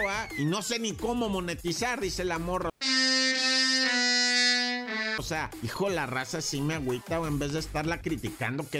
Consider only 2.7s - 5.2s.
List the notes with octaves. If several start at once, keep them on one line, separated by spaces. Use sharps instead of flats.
C4
C4
B3
A3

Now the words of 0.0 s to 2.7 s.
¿ah? Y no sé ni cómo monetizar, dice la morra.